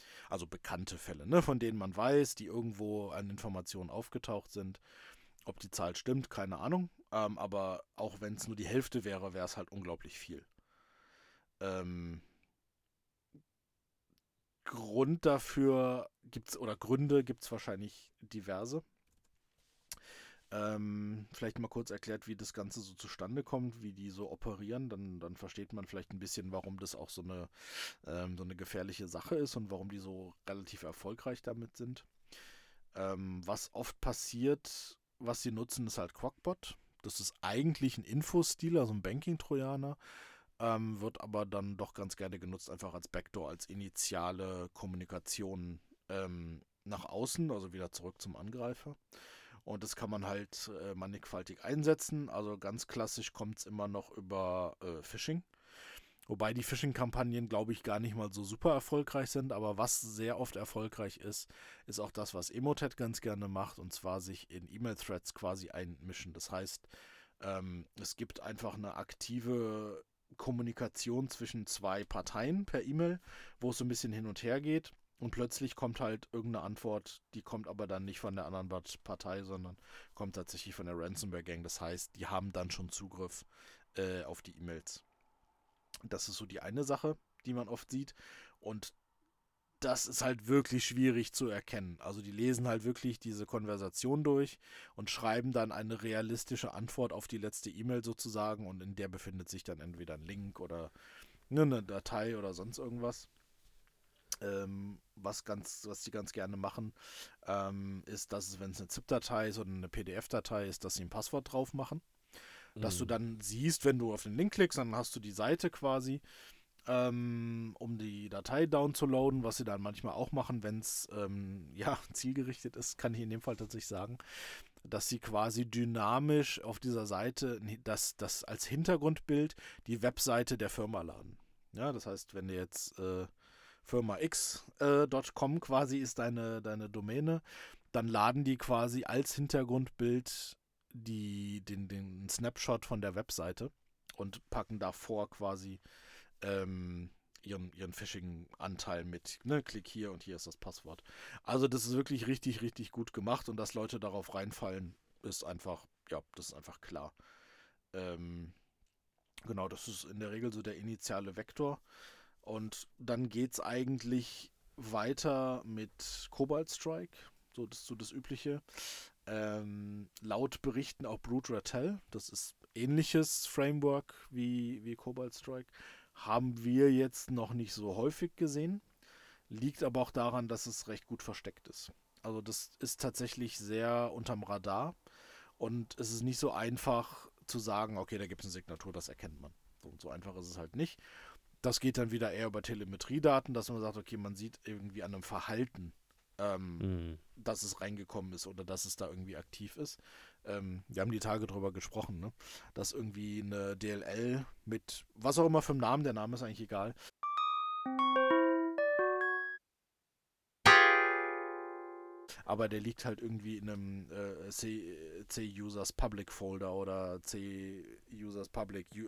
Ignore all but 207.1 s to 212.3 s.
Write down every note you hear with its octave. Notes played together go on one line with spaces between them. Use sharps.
D6
D#6
C4
C#6
C5
E4
D5
F#4
G#6
F4 G4 G#4 B4 C#5 G5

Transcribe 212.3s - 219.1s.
aber der liegt halt irgendwie in einem äh, C-Users Public Folder oder C-Users Public U